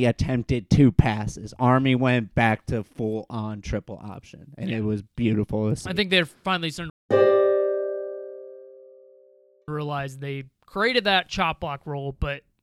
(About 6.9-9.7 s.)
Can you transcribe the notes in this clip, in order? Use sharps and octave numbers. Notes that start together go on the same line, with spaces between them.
G4 C5 D5 D#5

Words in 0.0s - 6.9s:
attempted two passes. Army went back to full on triple option. And Yeah. it was beautiful. I think they're finally starting